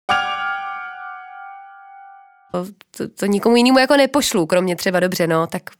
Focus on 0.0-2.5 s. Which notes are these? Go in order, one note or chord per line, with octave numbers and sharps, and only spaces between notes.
F#5 G5 D6 F6 G#6 F7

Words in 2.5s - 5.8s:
to, to nikomu jinému jako nepošlu, kromě třeba dobře, no, tak